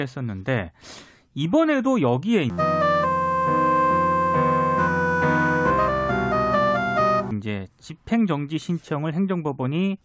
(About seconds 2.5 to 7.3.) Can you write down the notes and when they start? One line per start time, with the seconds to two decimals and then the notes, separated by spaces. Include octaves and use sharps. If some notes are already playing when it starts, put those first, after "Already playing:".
Already playing: F2
2.58 D#3 B3 D#4 D#5
2.81 D5
3.02 F2 C5
3.46 D#3 B3 D#4
3.90 F2
4.34 D#3 B3 D#4
4.78 F2 B4
5.22 D#3 B3 D#4
5.65 C2 C5
5.78 D#5
5.87 D5
6.08 B2 G3 F5
6.31 D#5
6.53 C2 D5
6.74 F5
6.97 B2 G3 D#5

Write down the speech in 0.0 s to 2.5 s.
했었는데 이번에도 여기에